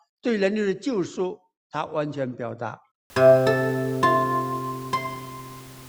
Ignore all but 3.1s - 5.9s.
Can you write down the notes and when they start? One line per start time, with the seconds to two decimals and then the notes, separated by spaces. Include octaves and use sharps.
3.16 C3
3.47 A4
4.03 F4
4.93 C6